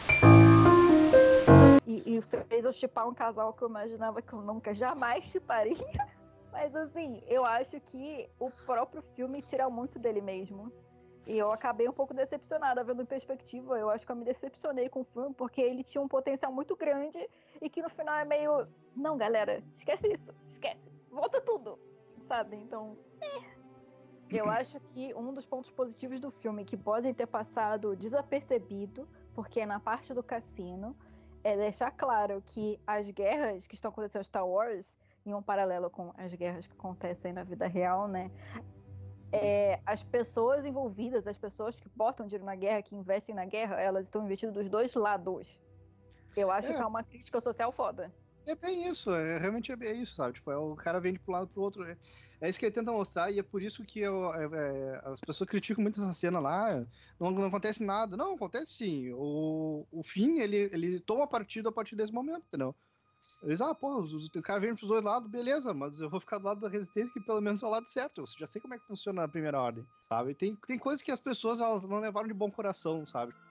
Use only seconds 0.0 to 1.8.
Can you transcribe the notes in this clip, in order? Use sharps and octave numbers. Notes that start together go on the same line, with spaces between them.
D7
A1
F4
D#4
C5
F#1
C#4